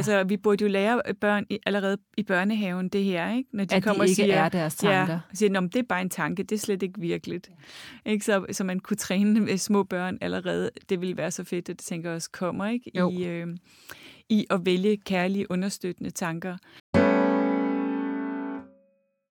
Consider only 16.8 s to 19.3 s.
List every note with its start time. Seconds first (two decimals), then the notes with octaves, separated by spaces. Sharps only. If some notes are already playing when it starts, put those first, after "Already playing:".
16.94 G3 A3 B3 C#4